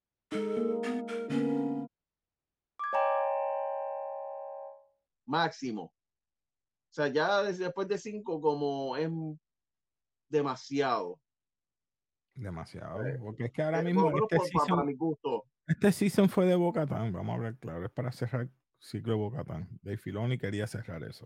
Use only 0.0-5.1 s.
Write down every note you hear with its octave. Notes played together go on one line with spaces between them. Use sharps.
G#3 D#4 A4
A#3
B3
A#4
D3 A#3 B3 C#4
D6 G#6
C#5 D#5 G5 G#5 A#5 C6